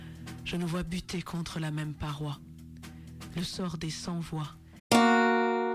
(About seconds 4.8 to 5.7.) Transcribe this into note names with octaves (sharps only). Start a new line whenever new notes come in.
A#3 F#4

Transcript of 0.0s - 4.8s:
je nous vois buter contre la même paroi. Le sort des cent voix,